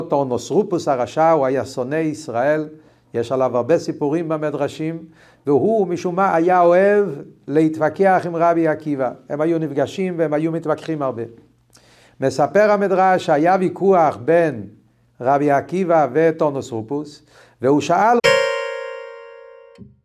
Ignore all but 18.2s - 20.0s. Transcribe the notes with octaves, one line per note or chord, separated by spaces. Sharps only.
A#4 C5 C#5